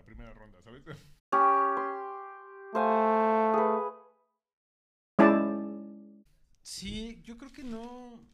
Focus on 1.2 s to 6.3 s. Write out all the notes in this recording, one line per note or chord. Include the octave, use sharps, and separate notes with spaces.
C#4 G4
C6
A3 C5 F5 G#5
G#4 B4
G#3 C#4 E4 D5 A5